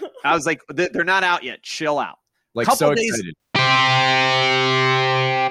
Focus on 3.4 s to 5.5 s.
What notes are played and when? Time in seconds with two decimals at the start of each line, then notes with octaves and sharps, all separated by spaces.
3.56 G4 C5